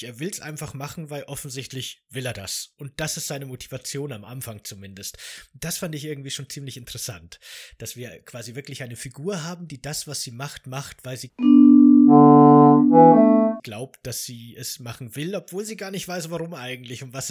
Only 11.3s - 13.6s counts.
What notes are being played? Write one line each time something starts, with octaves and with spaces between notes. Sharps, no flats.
B3 D4
D3
E3
A3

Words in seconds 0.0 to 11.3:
Er will's einfach machen, weil offensichtlich will er das. Und das ist seine Motivation am Anfang zumindest. Das fand ich irgendwie schon ziemlich interessant, dass wir quasi wirklich eine Figur haben, die das, was sie macht, macht, weil sie